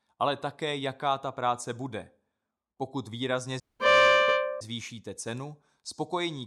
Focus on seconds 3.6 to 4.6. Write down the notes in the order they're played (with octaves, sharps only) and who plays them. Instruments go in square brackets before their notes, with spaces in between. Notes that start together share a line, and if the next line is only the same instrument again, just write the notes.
[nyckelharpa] C5 D5